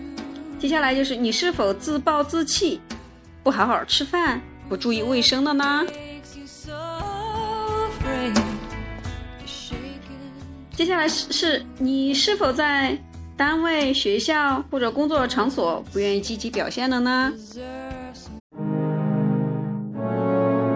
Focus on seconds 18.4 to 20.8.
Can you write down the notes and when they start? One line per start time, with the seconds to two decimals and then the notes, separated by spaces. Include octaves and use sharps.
18.54 C3 D#3 G#3
19.93 A#2 F#3 A3 C#4